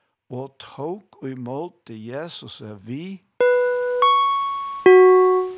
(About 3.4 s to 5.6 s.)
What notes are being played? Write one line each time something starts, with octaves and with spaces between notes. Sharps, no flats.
B4
C#6
F#4